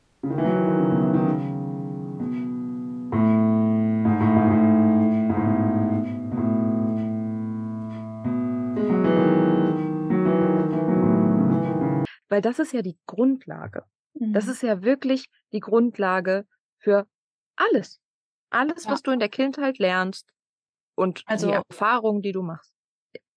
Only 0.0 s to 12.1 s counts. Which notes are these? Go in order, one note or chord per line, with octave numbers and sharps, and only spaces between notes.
C#3
D#3
E3
F#3
D#3
D#3
C#3
B2
E3
D#3
C#3
B2
A2
G#2
A2
G#2
G#2
A2
G#2
A2
B2
B2
A2
B2
G#3
F#3
E3
D#3
F#3
E3
D#3
D#3
E3
F#3
B2
A2
B2
B2
C#3
E3
D#3
C#3